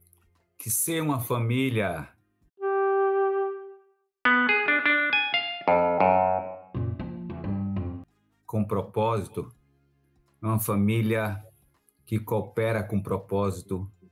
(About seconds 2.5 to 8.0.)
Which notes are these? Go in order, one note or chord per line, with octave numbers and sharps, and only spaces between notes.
G4
B3
G#4
D4
D4
G#5
F5
F2
F#2
F#2 A#2
F3 A#3
E2
G2
F2